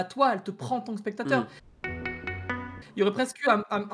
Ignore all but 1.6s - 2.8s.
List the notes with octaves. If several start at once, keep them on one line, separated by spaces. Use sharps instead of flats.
E2 F#4
F#4
F#2 F#4
B3